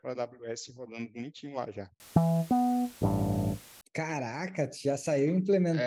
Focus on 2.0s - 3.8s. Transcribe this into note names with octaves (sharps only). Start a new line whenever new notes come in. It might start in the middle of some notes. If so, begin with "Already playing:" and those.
E3
B3
A1 G2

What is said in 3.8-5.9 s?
Caraca, já saiu implementando.